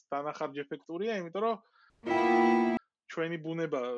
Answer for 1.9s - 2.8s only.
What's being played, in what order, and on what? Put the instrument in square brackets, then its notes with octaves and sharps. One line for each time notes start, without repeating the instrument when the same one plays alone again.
[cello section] A#3 B3 E4 [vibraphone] F4 G5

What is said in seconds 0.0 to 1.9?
დანახარჯ ეფექტურია იმიტომ რომ